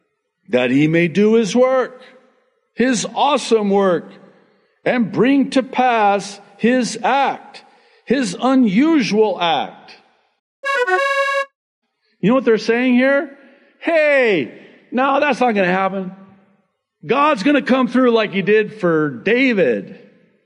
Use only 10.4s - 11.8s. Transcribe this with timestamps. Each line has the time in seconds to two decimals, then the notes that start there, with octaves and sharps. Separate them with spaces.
10.65 C#5
10.75 B4
10.86 F#4
10.97 C#5